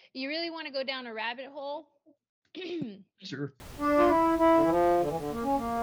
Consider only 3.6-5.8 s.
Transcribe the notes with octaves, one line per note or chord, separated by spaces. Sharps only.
D4
F4
E4
E4
D3
E3
F3
D3
E3
D3
A#3
C#4
A#3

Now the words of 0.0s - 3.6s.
You really want to go down a rabbit hole? sure.